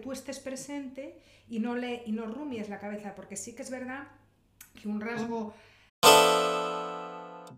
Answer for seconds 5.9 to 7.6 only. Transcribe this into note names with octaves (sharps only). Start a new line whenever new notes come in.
F3 B3 D4 A4 E5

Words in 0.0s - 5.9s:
tú estés presente y no, le, y no rumies la cabeza, porque sí que es verdad que un rasgo